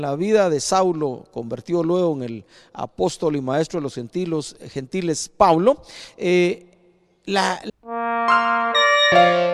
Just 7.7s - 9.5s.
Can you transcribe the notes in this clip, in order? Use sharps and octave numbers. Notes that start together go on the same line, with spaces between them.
A#3
C6 E6 F6
D5 A#6
F3 C#5 E5 F5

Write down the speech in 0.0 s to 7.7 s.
la vida de Saulo, convertido luego en el apóstol y maestro de los gentiles, Pablo, eh, la,